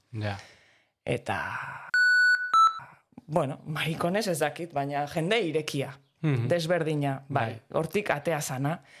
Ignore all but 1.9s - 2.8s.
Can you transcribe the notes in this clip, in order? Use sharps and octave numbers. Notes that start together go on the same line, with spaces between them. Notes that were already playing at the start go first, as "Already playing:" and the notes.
F#6
E6